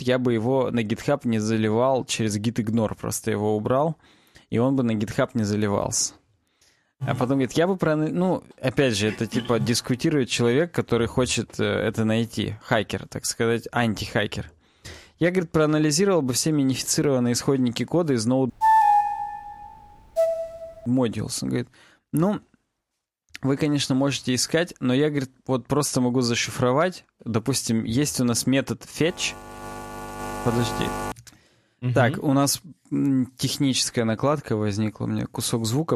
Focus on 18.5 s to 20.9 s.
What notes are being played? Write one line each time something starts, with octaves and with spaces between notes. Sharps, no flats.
A5
G#5
E5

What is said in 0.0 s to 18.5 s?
я бы его на GitHub не заливал через gitignore, просто его убрал, и он бы на GitHub не заливался. А потом говорит, я бы про... Ну, опять же, это типа дискутирует человек, который хочет э, это найти. Хакер, так сказать, антихакер. Я, говорит, проанализировал бы все минифицированные исходники кода из Node